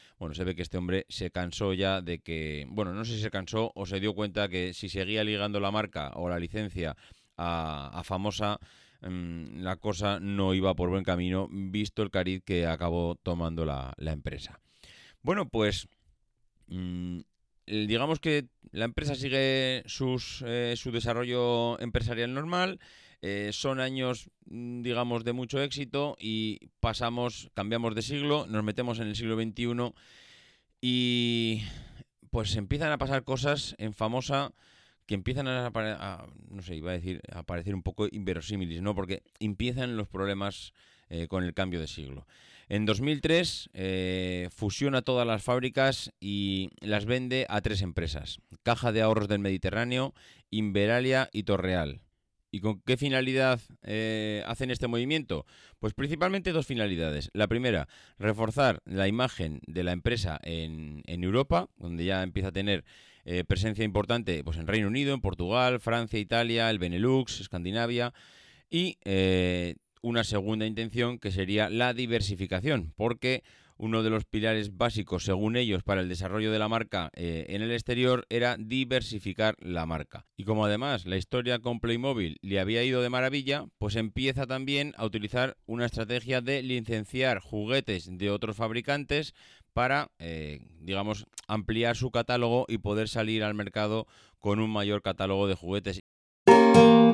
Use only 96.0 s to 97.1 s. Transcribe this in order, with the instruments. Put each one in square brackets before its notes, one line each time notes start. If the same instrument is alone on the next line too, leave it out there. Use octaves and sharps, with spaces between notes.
[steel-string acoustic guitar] A#3 C#4 [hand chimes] G4 A#5
[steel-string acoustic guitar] E3 A#3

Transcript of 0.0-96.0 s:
Bueno, se ve que este hombre se cansó ya de que, bueno, no sé si se cansó o se dio cuenta que si seguía ligando la marca o la licencia a, Famosa, la cosa no iba por buen camino, visto el cariz que acabó tomando la, empresa. Bueno, pues mm, digamos que la empresa sigue sus, eh, su desarrollo empresarial normal, eh, son años, mm, digamos, de mucho éxito y pasamos, cambiamos de siglo, nos metemos en el siglo XXI y pues empiezan a pasar cosas en famosa que empiezan a, no sé, iba a decir, a parecer un poco inverosímiles, ¿no? Porque empiezan los problemas eh, con el cambio de siglo. En 2003 eh, fusiona todas las fábricas y las vende a tres empresas: Caja de Ahorros del Mediterráneo, Inveralia y Torreal. ¿Y con qué finalidad eh, hacen este movimiento? Pues principalmente dos finalidades. La primera, reforzar la imagen de la empresa en, Europa, donde ya empieza a tener eh, presencia importante pues en Reino Unido, en Portugal, Francia, Italia, el Benelux, Escandinavia. Y eh, una segunda intención que sería la diversificación, porque uno de los pilares básicos, según ellos, para el desarrollo de la marca eh, en el exterior era diversificar la marca. Y como además la historia con Playmobil le había ido de maravilla, pues empieza también a utilizar una estrategia de licenciar juguetes de otros fabricantes para, eh, digamos, ampliar su catálogo y poder salir al mercado con un mayor catálogo de juguetes.